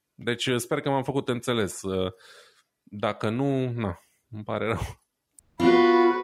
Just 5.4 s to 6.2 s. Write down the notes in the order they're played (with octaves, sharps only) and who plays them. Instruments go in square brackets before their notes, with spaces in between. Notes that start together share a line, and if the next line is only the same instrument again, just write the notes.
[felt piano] B3 [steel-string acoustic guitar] F4 [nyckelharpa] F#4 B4 [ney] B5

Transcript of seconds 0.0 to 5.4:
Deci sper că m-am făcut înțeles. Dacă nu, na, îmi pare rău.